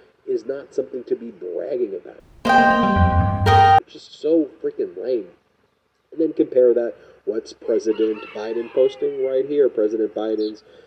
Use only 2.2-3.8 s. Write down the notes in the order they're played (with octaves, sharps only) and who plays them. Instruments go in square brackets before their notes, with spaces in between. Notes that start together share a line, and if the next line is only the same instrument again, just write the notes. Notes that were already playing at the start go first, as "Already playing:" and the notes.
[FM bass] A#3 [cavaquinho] C5 D#5 G5
[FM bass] A#3
A#3
G3
F2
F2
G2
[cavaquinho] A#4 G5 A#5 D#6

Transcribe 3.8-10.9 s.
It's just so freaking lame. And then compare that. What's President Biden posting right here? President Biden's